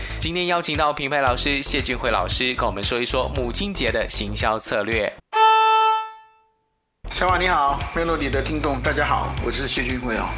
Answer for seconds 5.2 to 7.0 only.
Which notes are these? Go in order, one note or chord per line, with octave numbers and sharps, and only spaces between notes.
A4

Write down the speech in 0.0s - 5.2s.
今天邀请到品牌老师谢俊辉老师，跟我们说一说母亲节的行销策略。